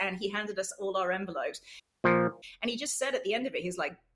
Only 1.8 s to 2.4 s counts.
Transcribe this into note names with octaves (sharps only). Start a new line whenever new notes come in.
A#2 F3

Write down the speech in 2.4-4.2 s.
And he just said at the end of it, he's like,